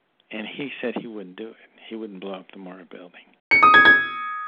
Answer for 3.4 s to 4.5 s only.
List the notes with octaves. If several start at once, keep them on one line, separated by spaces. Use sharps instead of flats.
C#7
D#6
G#6
G#6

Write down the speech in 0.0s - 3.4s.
and he said he wouldn't do it. He wouldn't blow up the Murrah building.